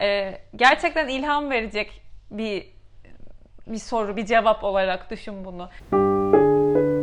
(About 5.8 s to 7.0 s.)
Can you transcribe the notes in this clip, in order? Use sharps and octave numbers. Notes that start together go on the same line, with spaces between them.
G2 G4
D3 G#4
D3 B4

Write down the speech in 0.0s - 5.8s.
e, gerçekten ilham verecek bir bir soru bir cevap olarak düşün bunu.